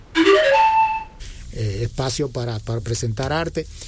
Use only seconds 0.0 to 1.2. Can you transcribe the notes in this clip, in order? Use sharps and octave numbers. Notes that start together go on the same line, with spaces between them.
E4
G4
D#5
C#5
A5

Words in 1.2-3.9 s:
eh, espacio para, para, presentar arte